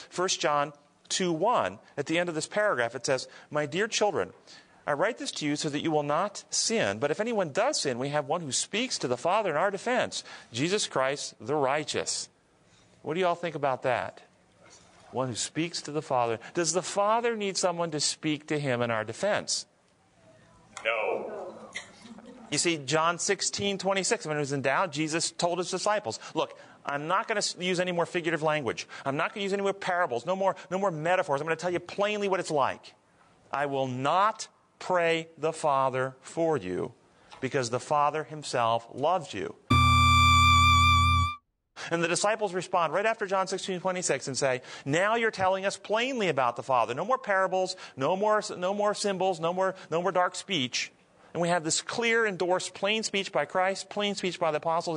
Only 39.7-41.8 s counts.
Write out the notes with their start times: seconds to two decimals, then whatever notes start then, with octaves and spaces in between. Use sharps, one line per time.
39.71 F2 B2 B3 D6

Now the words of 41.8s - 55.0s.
And the disciples respond right after John 16, 26 and say, now you're telling us plainly about the Father. No more parables, no more, no more symbols, no more, no more dark speech. And we have this clear, endorsed, plain speech by Christ, plain speech by the apostles,